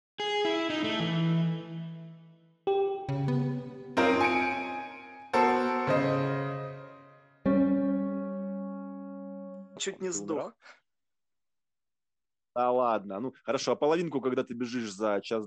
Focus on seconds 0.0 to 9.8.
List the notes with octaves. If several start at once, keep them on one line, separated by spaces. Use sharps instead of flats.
G#4
E4
D#4
A3
E3
G4
C#3
B3
C4 C#4 D#4 F4 A#4 C5
G#5 C#7 D7
B3 F#4 A4 A#4 C5
C#3 C5 D#5
G3 C#4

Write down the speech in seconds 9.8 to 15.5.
чуть не сдох. Умирал? Да ладно, ну хорошо, а половинку, когда ты бежишь за час